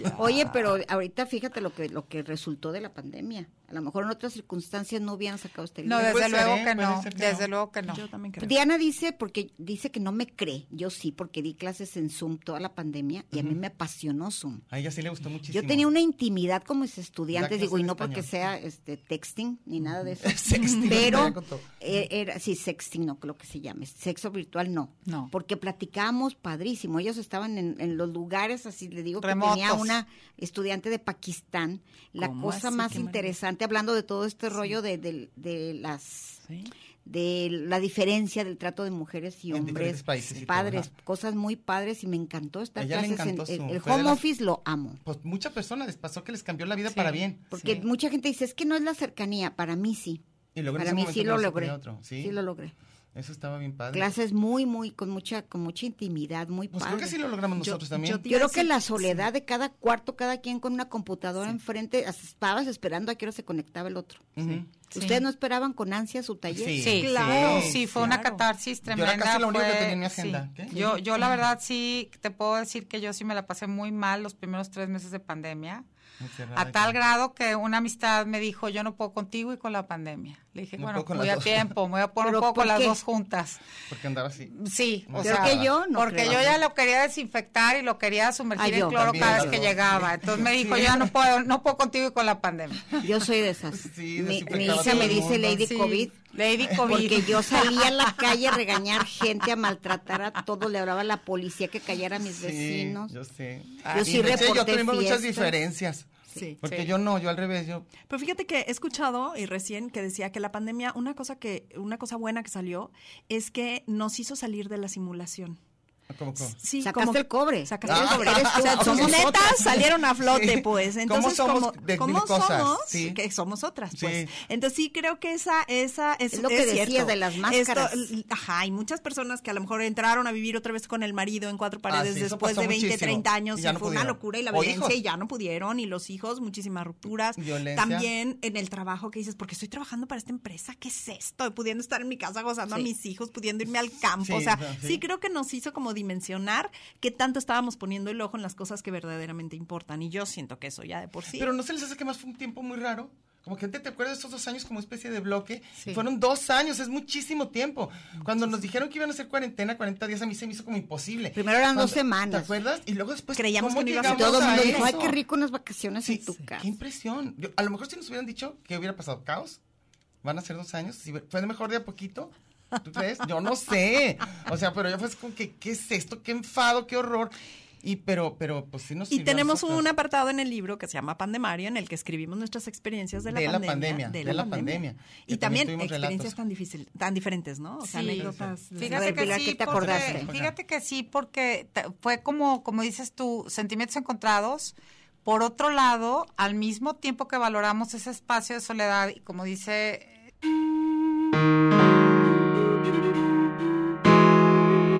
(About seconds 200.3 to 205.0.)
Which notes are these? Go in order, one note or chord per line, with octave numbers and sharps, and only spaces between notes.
D#4
D#3
G#3
D#3 F#3
E4
G#4
F#4
E4
F#4
D#4
E4
E3 G#3 F#4